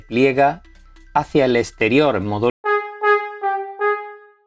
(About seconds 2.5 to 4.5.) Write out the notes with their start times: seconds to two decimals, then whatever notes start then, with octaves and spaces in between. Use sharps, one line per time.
2.65 G#4
3.03 G#4
3.42 G4
3.80 G#4